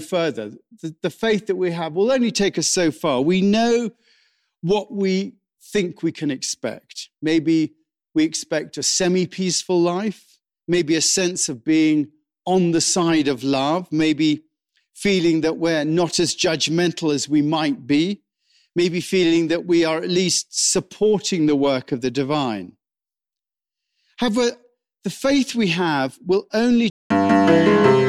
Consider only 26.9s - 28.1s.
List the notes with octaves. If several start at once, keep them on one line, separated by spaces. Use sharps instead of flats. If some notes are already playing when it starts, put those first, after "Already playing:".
G2
G2
E3
G#3
C3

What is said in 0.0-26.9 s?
further. The, the faith that we have will only take us so far. We know what we think we can expect. Maybe we expect a semi-peaceful life, maybe a sense of being on the side of love, maybe feeling that we're not as judgmental as we might be, maybe feeling that we are at least supporting the work of the divine. However, the faith we have will only